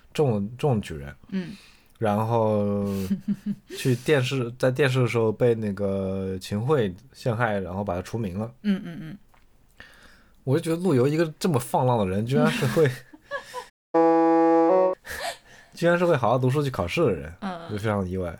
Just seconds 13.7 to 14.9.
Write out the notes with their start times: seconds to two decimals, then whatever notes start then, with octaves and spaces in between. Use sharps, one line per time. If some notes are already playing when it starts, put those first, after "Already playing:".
13.94 E3
14.70 F#3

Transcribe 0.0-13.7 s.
中了中举人，嗯。然后去电视，在电视的时候被那个秦桧陷害，然后把他除名了。嗯嗯嗯，我就觉得陆游一个这么放浪的人，居然是会，